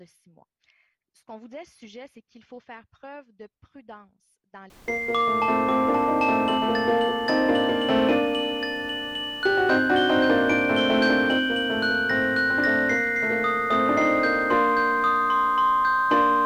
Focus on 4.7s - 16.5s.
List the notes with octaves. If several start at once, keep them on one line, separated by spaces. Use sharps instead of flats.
A#3 C7
A#3
D6
A3
A5
A3 C4
A3 C4 D6
A#3 D4
A5
C4 D#4
A5
A3 C4
A3 C4 F#7
A3
A#3
A6
A#3
F#7
A#3
C4 D#4 A6
A#3 D4
F#7
A#3
F#7
A3 C4
A#3 D4 D#7
F#7
A6
F#7
F#7
G4 F#6
F#4
C4 D#4 G6
D4 F#4
G7
C4 D#4
G6
A#3 D4
A#3 D4 D7
A3 C4
G7
A3 C4
G6
A#3 D4
C4 D#4 F#7
A#3
F#7
A3
F#6
A#3
A3 C4 A#6
F#6
C4
D4
A3 C4 A#6
A#3 C7
C7
A3
A#3
D#6
A3 C4 D#6
D4
C4 D#4 C7
A#3 G6
A#3 D4 C6
G6
D#6
C6
C6
G6
A#3 D4 C6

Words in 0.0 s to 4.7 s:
de six mois. Ce qu'on vous dit à ce sujet, c'est qu'il faut faire preuve de prudence dans